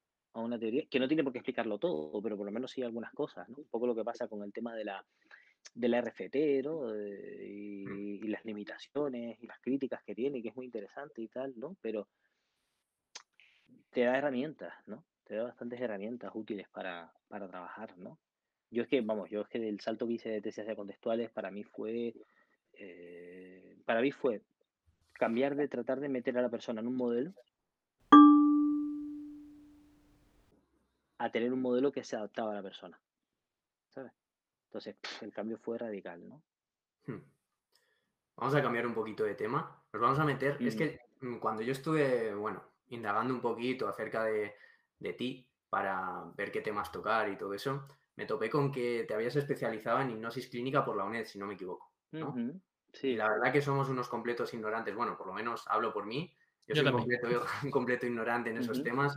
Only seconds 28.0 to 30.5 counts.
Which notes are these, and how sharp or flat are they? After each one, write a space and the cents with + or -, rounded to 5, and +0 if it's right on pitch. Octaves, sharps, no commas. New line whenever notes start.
D4 +10 D6 +0